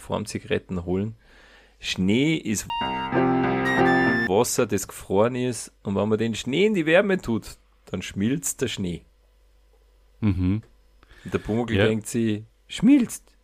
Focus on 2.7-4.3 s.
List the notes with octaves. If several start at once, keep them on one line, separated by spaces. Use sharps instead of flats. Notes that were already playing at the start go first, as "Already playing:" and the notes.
Already playing: A#5
C2
C3 F3 C4 G4
C2
A#6
C3 F3 C4 G4
A6
A#2